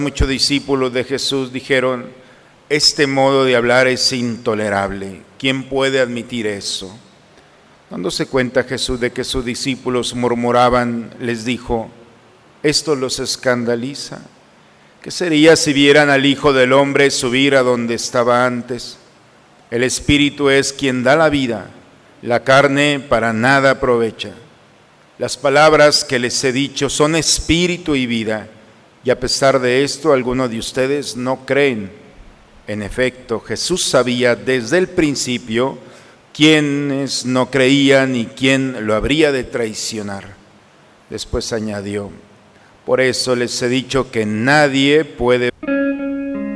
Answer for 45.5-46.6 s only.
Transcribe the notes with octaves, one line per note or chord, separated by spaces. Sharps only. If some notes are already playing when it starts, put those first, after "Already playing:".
D#4
C#4
C#4
G#3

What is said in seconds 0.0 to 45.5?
muchos discípulos de Jesús dijeron, este modo de hablar es intolerable. ¿Quién puede admitir eso? Dándose cuenta Jesús de que sus discípulos murmuraban, les dijo, ¿esto los escandaliza? ¿Qué sería si vieran al Hijo del Hombre subir a donde estaba antes? El Espíritu es quien da la vida, la carne para nada aprovecha. Las palabras que les he dicho son espíritu y vida, y a pesar de esto algunos de ustedes no creen. En efecto, Jesús sabía desde el principio quiénes no creían y quién lo habría de traicionar. Después añadió, por eso les he dicho que nadie puede